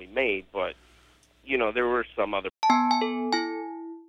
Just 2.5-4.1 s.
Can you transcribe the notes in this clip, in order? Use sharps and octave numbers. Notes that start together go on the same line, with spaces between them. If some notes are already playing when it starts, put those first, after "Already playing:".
A5
B3 G#5
G#5
A4
E4 G#5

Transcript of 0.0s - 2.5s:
we made, but you know, there were some other